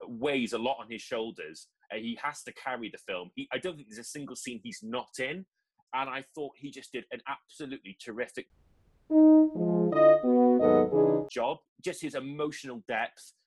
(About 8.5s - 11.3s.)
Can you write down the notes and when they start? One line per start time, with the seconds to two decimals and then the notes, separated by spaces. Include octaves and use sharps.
9.11 D#4
9.56 F3 G#3
9.91 D3 E4 F4 D#5
10.25 B3 F#4
10.60 D#2 G#2 F#3 B3 A4 D#5
10.92 C#3 E3 D4 D#4 G#4